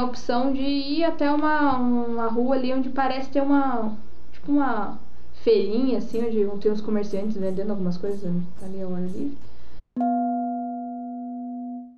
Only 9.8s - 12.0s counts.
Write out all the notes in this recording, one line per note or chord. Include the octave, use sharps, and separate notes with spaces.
B3 F5